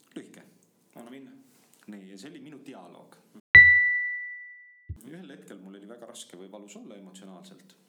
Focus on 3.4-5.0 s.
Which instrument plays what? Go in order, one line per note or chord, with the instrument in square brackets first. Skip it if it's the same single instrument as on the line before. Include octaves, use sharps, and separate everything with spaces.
[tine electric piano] B6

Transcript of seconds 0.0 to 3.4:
lühike. anna minna. nii, ja see oli minu dialoog mm.